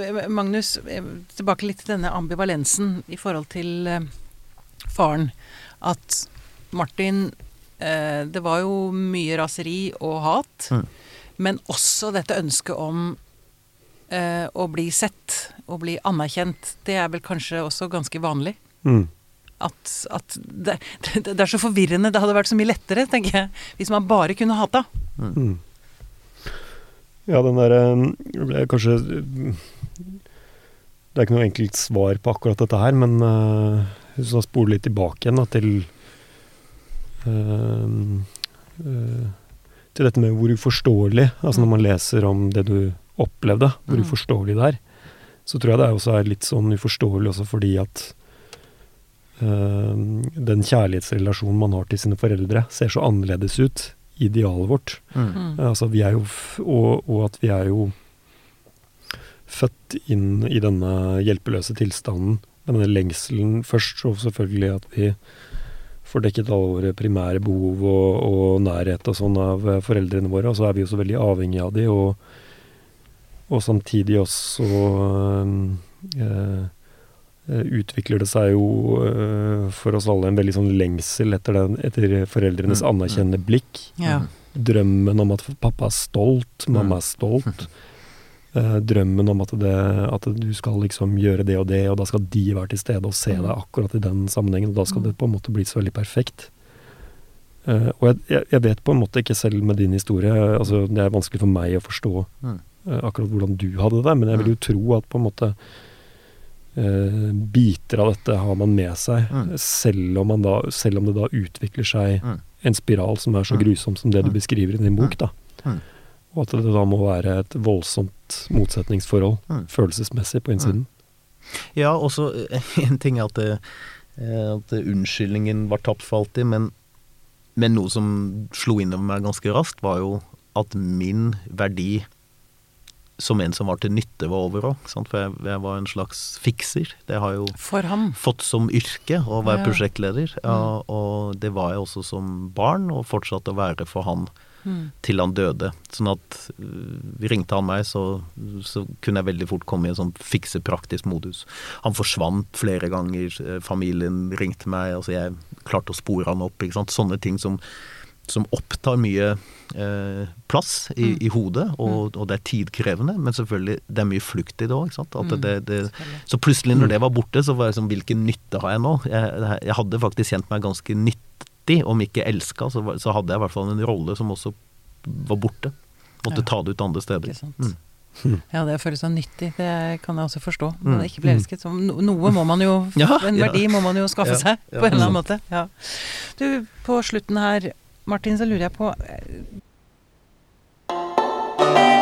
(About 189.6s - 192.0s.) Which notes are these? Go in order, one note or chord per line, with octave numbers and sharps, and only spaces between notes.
F3
A4
D3 F#4 D#5
B3 G4 F5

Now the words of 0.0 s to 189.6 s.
Magnus, tilbake litt til denne ambivalensen i forhold til faren. At Martin eh, Det var jo mye raseri og hat, Mm. Men også dette ønsket om eh, å bli sett og bli anerkjent. Det er vel kanskje også ganske vanlig? Mm. At, at det, det, det er så forvirrende. Det hadde vært så mye lettere, tenker jeg, hvis man bare kunne hata. Mm. Ja, den derre ble Kanskje Det er ikke noe enkelt svar på akkurat dette her, men uh, hvis man spoler litt tilbake igjen da, til uh, eh, Til dette med hvor uforståelig Altså når man leser om det du opplevde, hvor Mm. uforståelig det er, så tror jeg det også er litt sånn uforståelig også fordi at øh, den kjærlighetsrelasjonen man har til sine foreldre, ser så annerledes ut idealet vårt. Mm. Mm. Altså, vi er jo f og, og at vi er jo født inn i denne hjelpeløse tilstanden med denne lengselen først, og selvfølgelig at vi får dekket alle våre primære behov og, og nærhet og sånn av eh, foreldrene våre, og så er vi jo så veldig avhengige av de, og, og samtidig også eh, utvikler det seg jo eh, for oss alle en veldig sånn lengsel etter, den, etter foreldrenes Mm, mm. anerkjennende blikk Ja. drømmen om at pappa er stolt, mamma er stolt. Eh, drømmen om at, det, at du skal liksom gjøre det og det, og da skal de være til stede og se Mm. deg akkurat i den sammenhengen. Og da skal Mm. det på en måte bli så veldig perfekt. Uh, og jeg, jeg, vet på en måte ikke selv med din historie altså Det er vanskelig for meg å forstå eh, akkurat hvordan du hadde det, men jeg vil jo tro at på en måte uh, biter av dette har man med seg, selv, om man da, selv om det da utvikler seg en spiral som er så grusom som det du beskriver i din bok. da. Mm. Og at det da må være et voldsomt motsetningsforhold Mm. følelsesmessig på innsiden. Ja, også eh, en ting er at, det, at unnskyldningen var tapt for alltid, men, men noe som slo innover meg ganske raskt, var jo at min verdi som en som var til nytte, var over òg. For jeg, jeg var en slags fikser. Det har jeg jo For ham. fått som yrke å være Ja. prosjektleder. Ja, og det var jeg også som barn, og fortsatte å være for han Mm. til han døde. Sånn at vi ringte han meg, så, så kunne jeg veldig fort komme i en sånn fikse praktisk modus. Han forsvant flere ganger, eh, familien ringte meg, altså jeg klarte å spore han opp. Sånne ting som, som opptar mye eh, plass i, Mm. i hodet, og, og det er tidkrevende, men selvfølgelig det er mye flukt i det òg. Mm, så plutselig når det var borte, så var det sånn Hvilken nytte har jeg nå? Jeg, jeg hadde faktisk kjent meg ganske nyttig, om ikke elska, så, så hadde jeg i hvert fall en rolle som også var borte. Måtte Ja. ta det ut andre steder. Ikke sant. Mm. Ja, det føles sånn nyttig. Det kan jeg også forstå. Mm. Man ikke blir elsket. Så no noe må man jo Ja, En ja. verdi må man jo skaffe Ja, seg ja. på en eller annen Mm. måte. Ja. Du, på slutten her, Martin, så lurer jeg på eh,